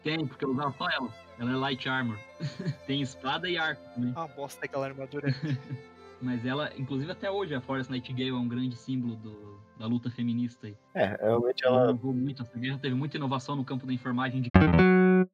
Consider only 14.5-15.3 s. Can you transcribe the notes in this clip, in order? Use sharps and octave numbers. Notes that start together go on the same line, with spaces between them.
F#2
D#3
F2
E2
F#3